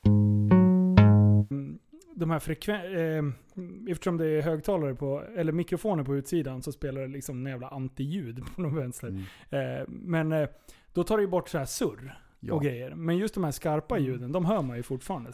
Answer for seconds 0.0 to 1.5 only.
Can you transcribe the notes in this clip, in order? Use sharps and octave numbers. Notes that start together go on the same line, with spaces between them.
G#2
F#3
G#2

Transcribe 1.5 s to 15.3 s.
de här frekven... ehm, eftersom det är högtalare på... Eller mikrofoner på utsidan så spelar det liksom en jävla antiljud på någon vänster. Mm. Eh, men eh, då tar det ju bort så här surr Ja. och grejer. Men just de här skarpa ljuden, de hör man ju fortfarande.